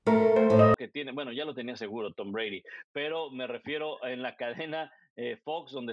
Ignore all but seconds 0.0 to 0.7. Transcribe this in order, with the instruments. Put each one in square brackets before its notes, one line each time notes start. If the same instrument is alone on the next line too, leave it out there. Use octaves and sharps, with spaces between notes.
[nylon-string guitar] A3 [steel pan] A#4
[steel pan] C5
[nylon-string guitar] A2
[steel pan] D#5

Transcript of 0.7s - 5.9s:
que tiene, bueno, ya lo tenía seguro Tom Brady, pero me refiero en la cadena eh, Fox, donde